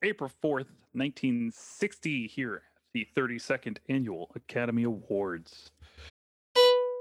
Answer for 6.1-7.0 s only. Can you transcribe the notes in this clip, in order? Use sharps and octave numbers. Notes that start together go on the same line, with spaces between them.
B4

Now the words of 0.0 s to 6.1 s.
April 4th, 1960, here at the 32nd Annual Academy Awards.